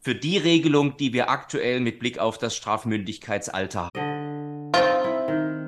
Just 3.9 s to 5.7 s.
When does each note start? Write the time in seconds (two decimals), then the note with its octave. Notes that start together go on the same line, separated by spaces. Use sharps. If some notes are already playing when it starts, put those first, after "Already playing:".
3.95 D3 D#5
4.74 C4 D#4 F4
5.04 E4
5.28 D#3